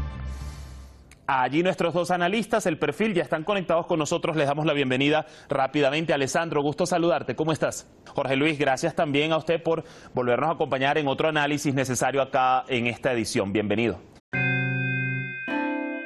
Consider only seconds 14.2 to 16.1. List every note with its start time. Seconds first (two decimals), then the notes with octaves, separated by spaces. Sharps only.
14.33 C3 F#3 G6 C7 D#7
15.48 C4 D4 E4